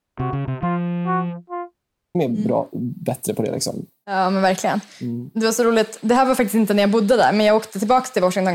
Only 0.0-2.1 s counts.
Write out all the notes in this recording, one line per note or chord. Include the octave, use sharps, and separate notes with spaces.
C3 F#4
C#3
C3
F3 F4
F#4
F4